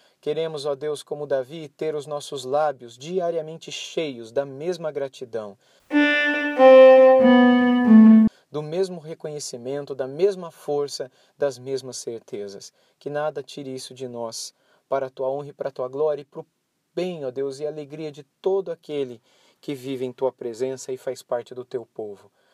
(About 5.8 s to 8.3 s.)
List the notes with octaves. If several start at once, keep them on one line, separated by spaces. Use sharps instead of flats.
D4
C4
B3
A3